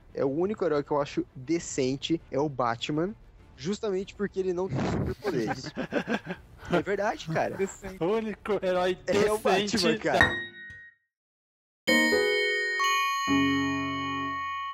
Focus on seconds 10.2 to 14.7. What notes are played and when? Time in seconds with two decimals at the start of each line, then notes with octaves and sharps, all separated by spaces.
10.21 A#6
11.87 A#3 D#4 C5 A#6 C#7 G7
12.12 F#4 G#4 B4
12.80 C#6 F#7
13.27 F#2 C#3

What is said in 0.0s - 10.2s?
É o único herói que eu acho decente, é o Batman, justamente porque ele não tem superpoderes. é verdade, cara. O único herói É o decente Batman, cara.